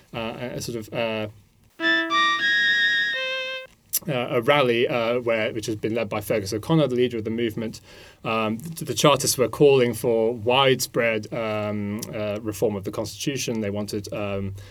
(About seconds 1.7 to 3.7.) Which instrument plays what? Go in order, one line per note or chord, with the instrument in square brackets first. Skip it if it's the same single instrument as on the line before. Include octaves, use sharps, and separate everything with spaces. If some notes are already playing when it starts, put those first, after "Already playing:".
[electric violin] E4 A6
D6 A#6
G#6 A#6
C5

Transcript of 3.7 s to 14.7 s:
a rally uh, where which has been led by Feargus O'Connor, the leader of the movement. Um, the, Chartists were calling for widespread um, uh, reform of the constitution. They wanted um,